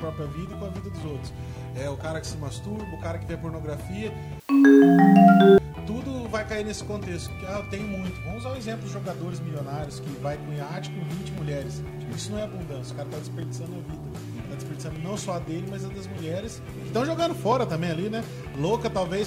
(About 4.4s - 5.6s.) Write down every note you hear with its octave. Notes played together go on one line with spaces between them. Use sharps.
C#4
G#4
F3
G3
F5
F6
G4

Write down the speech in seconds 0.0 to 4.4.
própria vida e com a vida dos outros. É o cara que se masturba, o cara que vê pornografia,